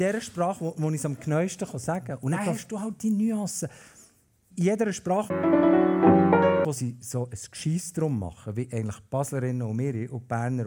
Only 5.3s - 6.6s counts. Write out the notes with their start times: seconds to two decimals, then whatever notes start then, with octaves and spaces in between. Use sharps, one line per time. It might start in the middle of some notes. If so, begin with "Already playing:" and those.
Already playing: F#2 E3
5.43 E4
5.53 D4
5.63 E4
5.73 F#4
6.03 F#2 E3 G4
6.33 A#4
6.42 C#5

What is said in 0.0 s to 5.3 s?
der Sprache, wo, wo ich es am genauesten sagen kann. Und dann hast du halt die Nuancen in jeder Sprache,